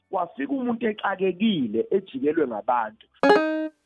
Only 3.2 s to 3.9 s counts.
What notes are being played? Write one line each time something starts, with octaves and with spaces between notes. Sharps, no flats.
C#4
G#4
D#4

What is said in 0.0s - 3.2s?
Kwafika umuntu exakekile ejikelwe ngabantu.